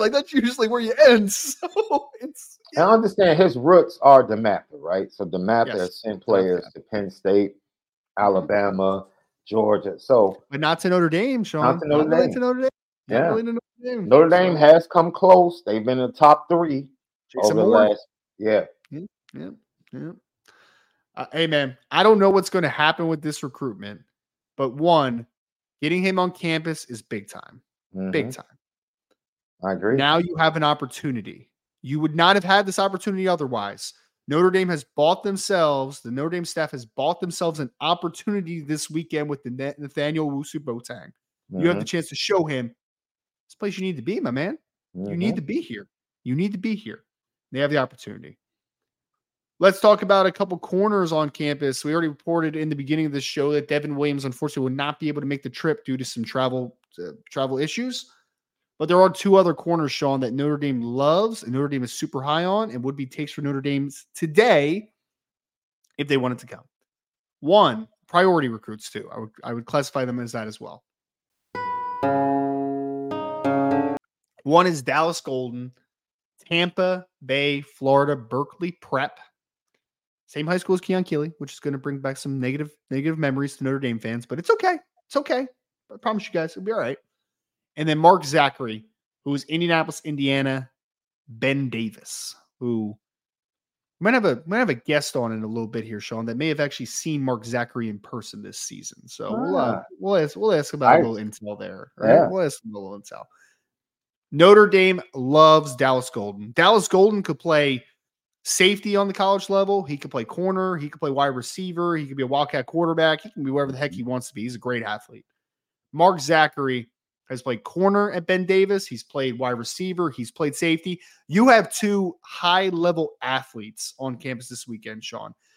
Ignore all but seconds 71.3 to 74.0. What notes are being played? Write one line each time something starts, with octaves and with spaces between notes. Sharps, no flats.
B4
C#3
D#4
C#3
D3